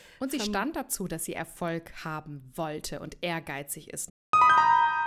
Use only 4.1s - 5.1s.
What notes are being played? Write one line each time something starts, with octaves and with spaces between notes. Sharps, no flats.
D#6
B5
G6
A#5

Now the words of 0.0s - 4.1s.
Und sie stand dazu, dass sie Erfolg haben wollte und ehrgeizig ist.